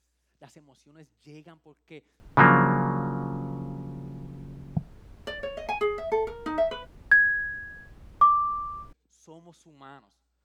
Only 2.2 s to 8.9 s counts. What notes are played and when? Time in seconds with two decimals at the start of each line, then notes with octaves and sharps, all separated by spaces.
2.37 C#3 F3 F#3 A#3 D4
5.27 D5
5.43 C#5
5.57 D#5
5.69 G#5
5.81 G#4
5.98 E5
6.12 A4
6.27 A#4
6.46 D#4
6.58 E5
6.71 B4
7.11 G#6
8.21 D6